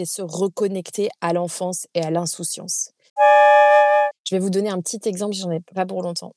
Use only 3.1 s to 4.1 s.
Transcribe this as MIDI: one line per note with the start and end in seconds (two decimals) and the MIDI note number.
3.18 4.06 74
3.18 4.06 80